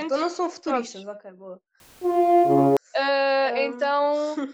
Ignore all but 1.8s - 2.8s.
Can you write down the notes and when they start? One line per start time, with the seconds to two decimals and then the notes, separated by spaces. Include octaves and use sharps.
2.03 F4
2.45 C#3